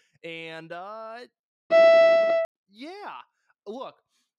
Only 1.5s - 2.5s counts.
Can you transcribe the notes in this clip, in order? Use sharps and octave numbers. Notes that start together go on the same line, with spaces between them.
E5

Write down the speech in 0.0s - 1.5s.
and uh,